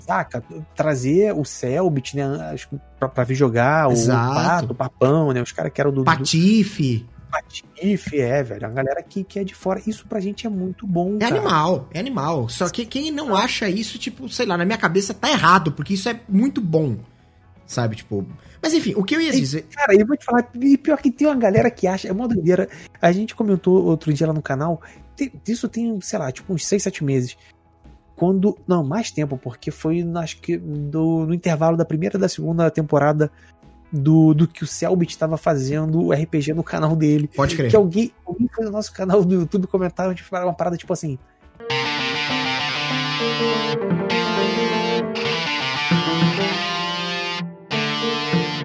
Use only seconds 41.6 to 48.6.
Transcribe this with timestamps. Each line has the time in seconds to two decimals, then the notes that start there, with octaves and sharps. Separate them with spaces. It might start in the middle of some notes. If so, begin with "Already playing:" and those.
Already playing: A#3
41.70 C3
41.86 D3
42.00 C3
42.15 D3
42.30 D3 C4
42.45 C3
42.60 D3
42.69 C3
42.75 D3
42.90 C4
43.20 A#3
43.39 A#3
43.51 A3
43.81 G3
43.90 F3
43.99 G3
44.11 F3 A#3
44.25 A3
44.36 G3
44.41 A3
44.55 A#3
44.71 A3
44.91 A#3
45.02 A3
45.25 D3
45.31 E3
45.46 D3
45.61 C3
45.76 D3
45.91 F3
46.07 E3
46.21 F3
46.37 E3 G3
46.52 F3
47.72 D3 A3
48.02 A#3
48.33 F3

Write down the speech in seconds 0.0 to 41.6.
Saca? Trazer o Selbit, né? Pra, pra vir jogar, Exato. o Pato, o Papão, né? Os caras que eram do... Patife. Do... Patife, é, velho. A galera que, que é de fora. Isso pra gente é muito bom. É cara. animal, é animal. Só que quem não acha isso, tipo, sei lá, na minha cabeça tá errado, porque isso é muito bom. Sabe, tipo. Mas enfim, o que eu ia dizer. E, cara, eu vou te falar, e pior que tem uma galera que acha, é uma doideira. A gente comentou outro dia lá no canal, isso tem, sei lá, tipo uns 6, 7 meses. Quando. Não, mais tempo, porque foi, acho que, do, no intervalo da primeira e da segunda temporada do, do que o Selbit estava fazendo o RPG no canal dele. Pode crer. Que alguém, alguém foi no nosso canal do YouTube comentar tipo, uma parada tipo assim.